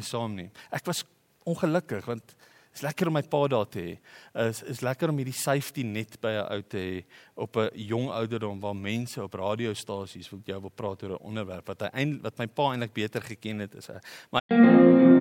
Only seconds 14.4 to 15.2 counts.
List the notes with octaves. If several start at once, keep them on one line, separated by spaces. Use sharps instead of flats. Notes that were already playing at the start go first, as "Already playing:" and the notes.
A#3
A#2 F3 C4
C3 F3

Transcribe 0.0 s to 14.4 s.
saam nie. Ek was ongelukkig want is lekker om my pa daar te hê. Is is lekker om hierdie safety net by 'n ou te hê op 'n jong ouderdom waar mense op radiostasies wil jou wil praat oor 'n onderwerp wat hy eind, wat my pa eintlik beter geken het is. Maar